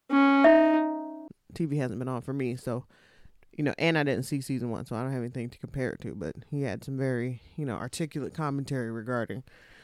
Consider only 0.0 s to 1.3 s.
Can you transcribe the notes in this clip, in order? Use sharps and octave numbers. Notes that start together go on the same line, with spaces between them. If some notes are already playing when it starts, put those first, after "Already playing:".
C#4
D#4 E5